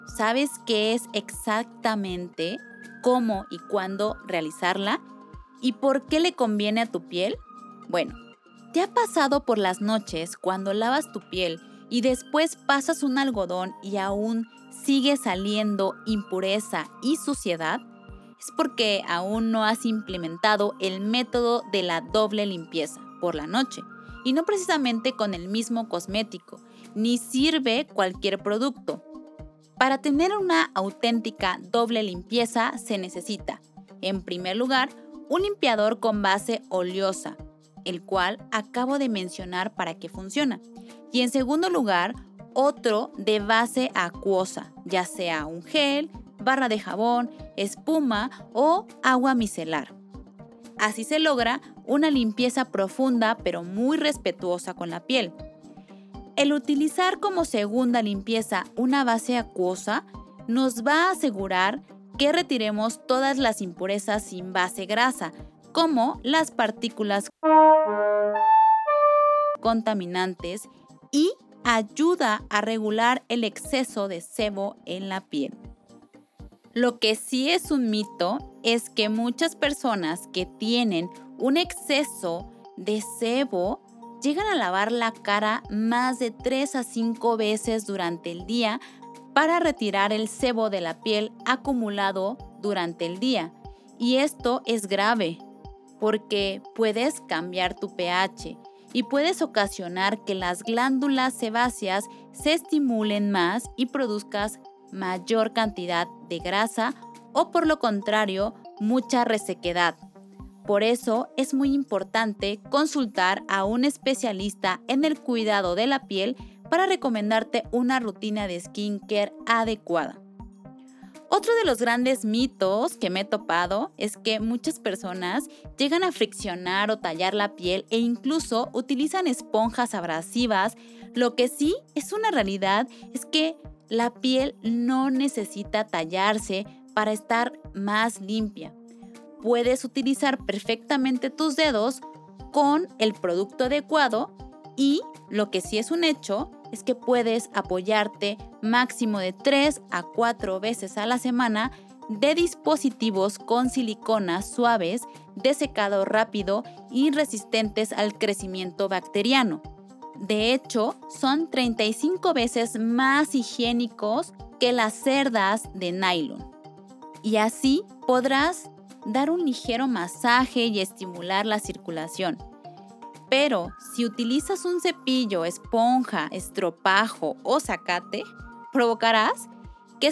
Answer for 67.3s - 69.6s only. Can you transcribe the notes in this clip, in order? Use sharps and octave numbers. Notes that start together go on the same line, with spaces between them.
D#4
G#3
A5
D5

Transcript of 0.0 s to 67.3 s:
¿sabes qué es exactamente cómo y cuándo realizarla? ¿Y por qué le conviene a tu piel? Bueno, ¿te ha pasado por las noches cuando lavas tu piel y después pasas un algodón y aún sigue saliendo impureza y suciedad? Es porque aún no has implementado el método de la doble limpieza por la noche y no precisamente con el mismo cosmético, ni sirve cualquier producto. Para tener una auténtica doble limpieza se necesita, en primer lugar, un limpiador con base oleosa, el cual acabo de mencionar para qué funciona. Y en segundo lugar, otro de base acuosa, ya sea un gel, barra de jabón, espuma o agua micelar. Así se logra una limpieza profunda pero muy respetuosa con la piel. El utilizar como segunda limpieza una base acuosa nos va a asegurar que retiremos todas las impurezas sin base grasa, como las partículas